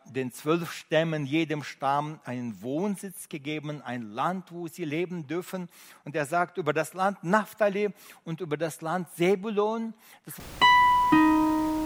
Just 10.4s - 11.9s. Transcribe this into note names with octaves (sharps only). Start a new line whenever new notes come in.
B5
D#4